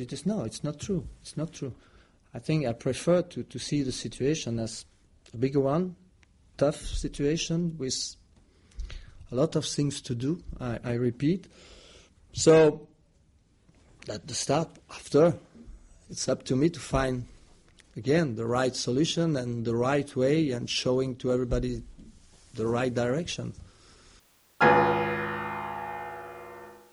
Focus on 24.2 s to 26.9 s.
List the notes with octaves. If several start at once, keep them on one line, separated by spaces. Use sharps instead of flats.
G#1 C#2 B4 G#5 F6